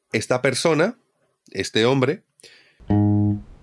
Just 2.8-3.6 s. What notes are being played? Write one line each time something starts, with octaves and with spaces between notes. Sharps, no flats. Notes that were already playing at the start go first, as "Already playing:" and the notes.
G#2